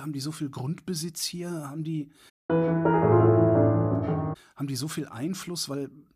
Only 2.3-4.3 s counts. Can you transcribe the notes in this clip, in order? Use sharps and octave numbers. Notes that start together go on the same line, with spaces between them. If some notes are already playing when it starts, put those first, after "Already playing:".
E3 B4
E3
E3 A#4
G#4
A2 F#4
F4
A2 E4
E3
A2 D4
E3
F#2
D#3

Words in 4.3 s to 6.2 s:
haben die so viel Einfluss? Weil